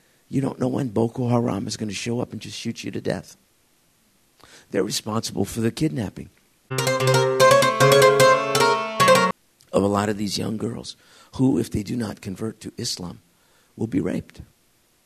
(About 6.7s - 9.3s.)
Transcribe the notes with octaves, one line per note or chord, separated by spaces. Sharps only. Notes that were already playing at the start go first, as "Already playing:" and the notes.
Already playing: C3
A#4
C5
C3
C5
A#4
A3 C5
C#5
C5
C#3 C5
C#5
C5
A3 C5
A4
A3 A#4
F#3 C#5
C5
A#4